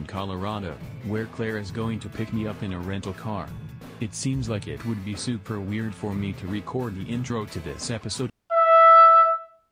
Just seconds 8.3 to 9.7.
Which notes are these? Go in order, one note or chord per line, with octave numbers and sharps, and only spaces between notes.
E5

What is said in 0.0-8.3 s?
Colorado, where Claire is going to pick me up in a rental car. It seems like it would be super weird for me to record the intro to this episode